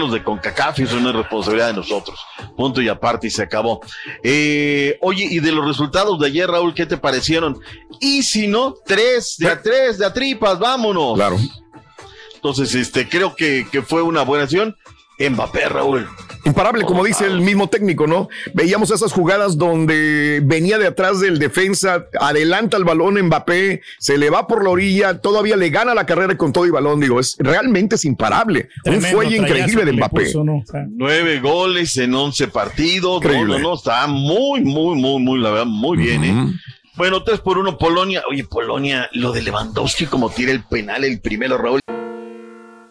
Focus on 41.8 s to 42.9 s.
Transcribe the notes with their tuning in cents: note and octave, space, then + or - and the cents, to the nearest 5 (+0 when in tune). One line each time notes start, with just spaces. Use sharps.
A3 +40 F4 +0 A#4 +30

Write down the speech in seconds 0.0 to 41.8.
los de CONCACAF y eso no es responsabilidad de nosotros. Punto y aparte y se acabó. Eh, oye, y de los resultados de ayer, Raúl, ¿qué te parecieron? Y si no, tres, de a tres, de a tripas, vámonos. Claro. Entonces, este, creo que, que fue una buena acción. Mbappé, Raúl. Imparable, como dice el mismo técnico, ¿no? Veíamos esas jugadas donde venía de atrás del defensa, adelanta el balón Mbappé, se le va por la orilla, todavía le gana la carrera con todo y balón. Digo, es realmente es imparable. Tremendo Un fuelle increíble de Mbappé. puso, ¿no? O sea, Nueve goles en once partidos. No, Increíble. no, no, está muy, muy, muy, muy, la verdad, muy bien, ¿eh? Bueno, tres por uno Polonia. Oye, Polonia, lo de Lewandowski como tira el penal, el primero, Raúl.